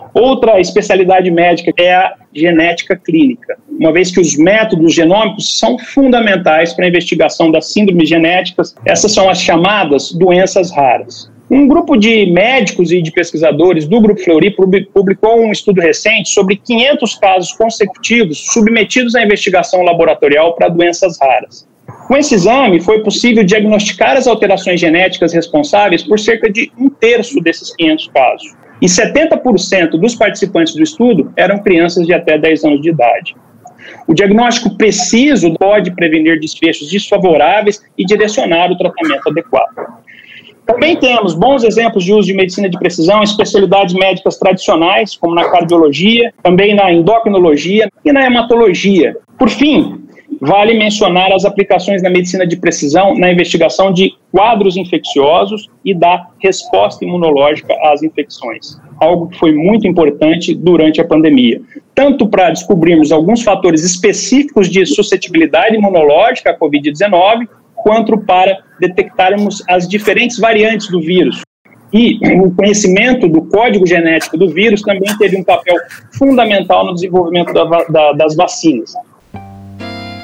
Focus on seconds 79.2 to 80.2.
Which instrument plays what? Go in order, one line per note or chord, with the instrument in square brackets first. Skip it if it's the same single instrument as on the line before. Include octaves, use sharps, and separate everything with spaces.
[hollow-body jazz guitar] G2 G5
[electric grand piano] A#3 C4 E4 [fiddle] F5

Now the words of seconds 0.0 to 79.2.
Outra especialidade médica é a genética clínica, uma vez que os métodos genômicos são fundamentais para a investigação das síndromes genéticas, essas são as chamadas doenças raras. Um grupo de médicos e de pesquisadores do Grupo Fleury publicou um estudo recente sobre 500 casos consecutivos submetidos à investigação laboratorial para doenças raras. Com esse exame, foi possível diagnosticar as alterações genéticas responsáveis por cerca de um terço desses 500 casos. E 70% dos participantes do estudo eram crianças de até 10 anos de idade. O diagnóstico preciso pode prevenir desfechos desfavoráveis e direcionar o tratamento adequado. Também temos bons exemplos de uso de medicina de precisão em especialidades médicas tradicionais, como na cardiologia, também na endocrinologia e na hematologia. Por fim, vale mencionar as aplicações da medicina de precisão na investigação de quadros infecciosos e da resposta imunológica às infecções, algo que foi muito importante durante a pandemia, tanto para descobrirmos alguns fatores específicos de suscetibilidade imunológica à Covid-19, quanto para detectarmos as diferentes variantes do vírus. E o conhecimento do código genético do vírus também teve um papel fundamental no desenvolvimento da, da, das vacinas.